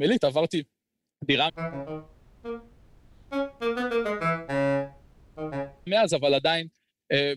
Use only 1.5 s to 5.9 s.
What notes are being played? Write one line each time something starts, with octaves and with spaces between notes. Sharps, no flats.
E3
C#3
D#3
A#3
C#4
A#3
B3
A#3
G#3
E3
C#3
D#3
C#3